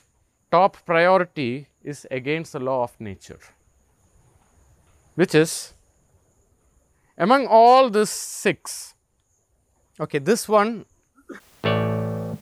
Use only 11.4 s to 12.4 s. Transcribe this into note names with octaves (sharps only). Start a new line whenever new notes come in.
A1 A3 C#5 D5